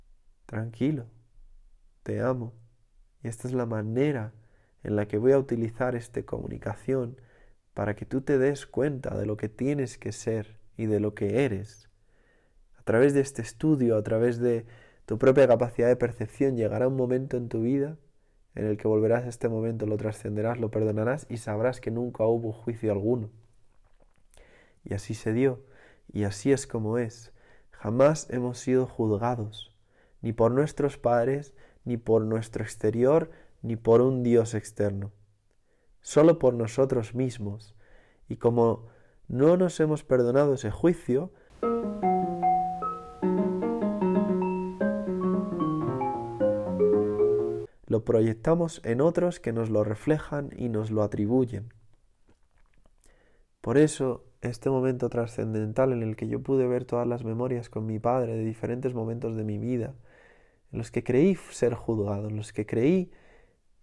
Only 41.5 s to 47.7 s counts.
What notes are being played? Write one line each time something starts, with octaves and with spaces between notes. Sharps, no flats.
A#3 A#4
G#3
F#3 F#5
F3
F#5
A#4
F#3 D#4
G#3
F#3
A#3 D#4
G#3
F#3 A#5
G#3
F#3
A#5
G#3 C#5
F#3
F#3 C#6
G#3
F3
D#3 C#6
A#2
C3
G#5
A#2
G#2 C5
F#2
G#4
G#2
A#2 G#4
A#2